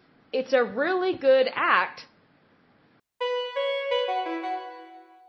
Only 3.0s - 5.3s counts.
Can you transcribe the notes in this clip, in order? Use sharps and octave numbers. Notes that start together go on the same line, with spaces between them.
B4
C#5
B4
F#4
E4
F#4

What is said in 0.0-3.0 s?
it's a really good act.